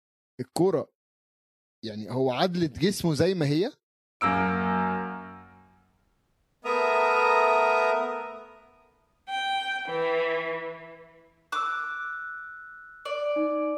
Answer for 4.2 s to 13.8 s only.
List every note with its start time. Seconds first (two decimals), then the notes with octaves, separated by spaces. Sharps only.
4.21 F#2 A#3 E6 D7
6.65 A3 B3 A#4 E5 A#5 D#6
9.28 G5
9.88 E3
11.52 D6 E6 F#6
13.05 D5
13.36 D#4